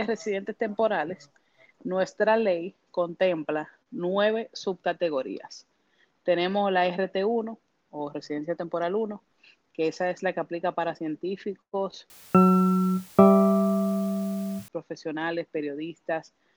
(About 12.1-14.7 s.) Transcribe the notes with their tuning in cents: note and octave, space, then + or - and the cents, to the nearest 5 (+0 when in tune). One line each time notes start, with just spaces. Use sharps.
F#3 +0 E6 +30
G3 +0 E5 +0 D6 +0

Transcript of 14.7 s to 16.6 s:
profesionales, periodistas,